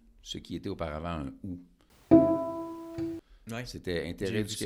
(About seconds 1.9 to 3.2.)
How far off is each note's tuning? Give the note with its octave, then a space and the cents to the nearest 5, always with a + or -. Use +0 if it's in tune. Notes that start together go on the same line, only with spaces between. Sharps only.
E4 +10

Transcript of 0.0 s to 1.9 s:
ce qui était auparavant un «ou».